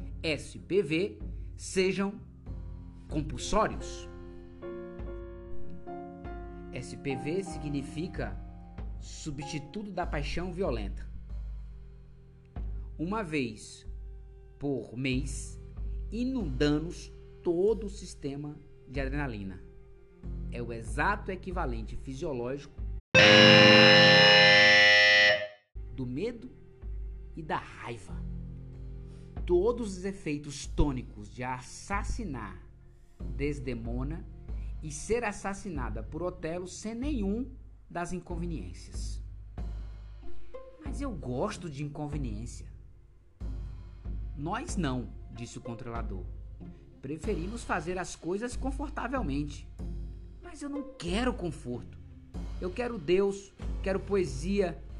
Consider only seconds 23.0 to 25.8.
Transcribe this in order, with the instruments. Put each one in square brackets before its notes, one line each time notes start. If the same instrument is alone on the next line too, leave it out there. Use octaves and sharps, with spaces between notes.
[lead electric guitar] C5 D#5